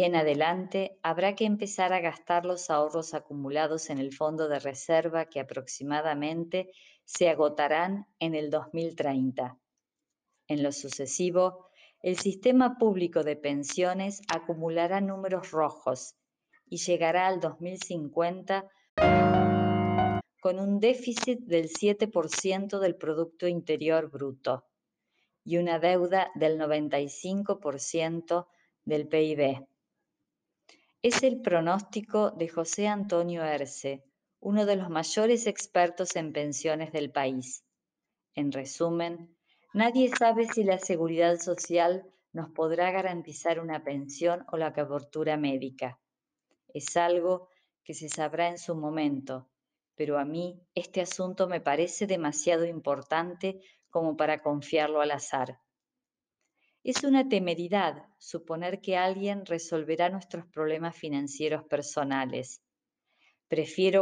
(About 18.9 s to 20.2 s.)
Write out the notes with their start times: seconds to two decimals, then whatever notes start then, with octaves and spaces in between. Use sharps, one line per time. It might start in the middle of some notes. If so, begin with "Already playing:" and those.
18.98 D#5
19.01 G#2 D#3 F#3 F5
19.34 F#5
19.98 F#5